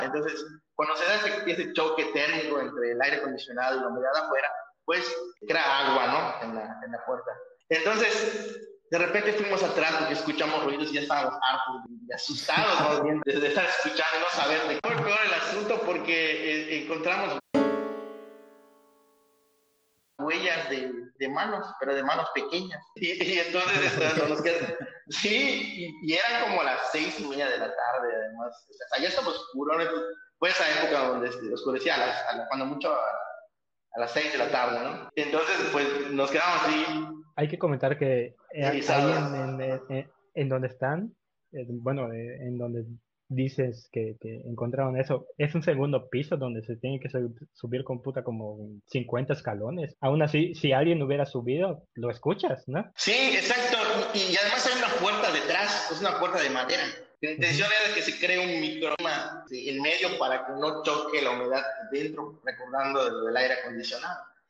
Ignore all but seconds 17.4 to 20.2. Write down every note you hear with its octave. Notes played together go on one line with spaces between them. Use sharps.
A3 C#4 D4 G#4